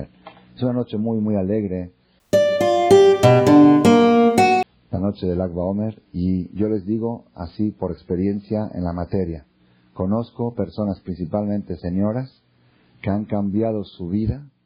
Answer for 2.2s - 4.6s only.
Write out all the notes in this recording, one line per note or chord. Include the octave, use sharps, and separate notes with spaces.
D5
F4
G4
B2
D3
A#3
F#4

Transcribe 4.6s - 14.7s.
la noche del Agba Omer, y yo les digo así por experiencia en la materia. Conozco personas, principalmente señoras, que han cambiado su vida